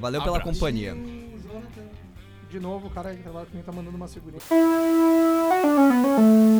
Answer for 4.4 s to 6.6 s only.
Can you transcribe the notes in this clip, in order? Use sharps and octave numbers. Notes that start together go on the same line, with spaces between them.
E4
F#4
D4
C#4
B3
C#4
A3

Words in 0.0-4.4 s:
Valeu pela Abraço. companhia. E o Jonathan, de novo, o cara que trabalha comigo tá mandando uma segurinha.